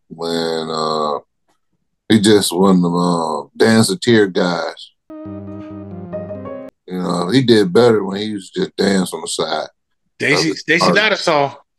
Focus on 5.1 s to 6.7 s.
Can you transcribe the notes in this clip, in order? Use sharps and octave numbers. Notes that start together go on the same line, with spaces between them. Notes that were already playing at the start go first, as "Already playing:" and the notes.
Already playing: D#4
G2
D#4
G2
F3
G2 D#5
D#5
C4
C#5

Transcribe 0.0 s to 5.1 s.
When uh, he just one of them uh, dance tear guys.